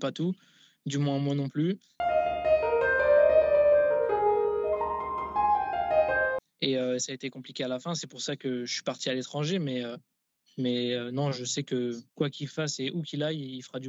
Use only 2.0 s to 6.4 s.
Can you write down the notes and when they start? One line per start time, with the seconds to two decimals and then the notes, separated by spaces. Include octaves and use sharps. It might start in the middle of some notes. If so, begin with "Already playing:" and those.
Already playing: F5
2.09 D#5
2.26 F5
2.45 D#5
2.62 A#4
2.81 C5
2.99 D5
3.17 D#5
3.29 D#5
3.42 D5
3.55 D5
3.72 C5
3.90 A#4
4.09 G#4
4.26 A#4
4.45 A#4
4.64 D#5
4.73 C6
4.81 A#5
5.00 C6
5.18 C6
5.36 G#5
5.55 G5
5.73 F5
5.91 D#5
6.08 C5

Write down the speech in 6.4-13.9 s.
Et ça a été compliqué à la fin. C'est pour ça que je suis parti à l'étranger mais mais non je sais que quoi qu'il fasse et où qu'il aille il fera du